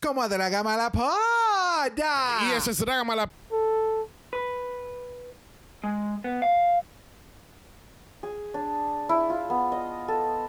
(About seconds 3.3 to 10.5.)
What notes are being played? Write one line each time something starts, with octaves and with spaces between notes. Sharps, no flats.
A4
B4
G#3
B3
F5
G#4
D4
E4
F4
B3
D#5
A4